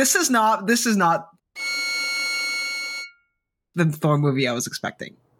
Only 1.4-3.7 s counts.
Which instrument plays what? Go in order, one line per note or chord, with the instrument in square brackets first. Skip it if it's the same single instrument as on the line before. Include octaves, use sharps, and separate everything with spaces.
[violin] F6 C#7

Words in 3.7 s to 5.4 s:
the Thor movie I was expecting.